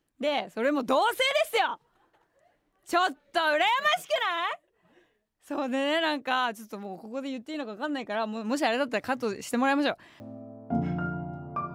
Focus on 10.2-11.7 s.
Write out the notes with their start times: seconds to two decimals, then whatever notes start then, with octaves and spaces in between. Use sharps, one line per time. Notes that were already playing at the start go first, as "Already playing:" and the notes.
Already playing: A2 C4 D5
10.70 F1 F2 D3 F5
10.98 F6
11.56 D6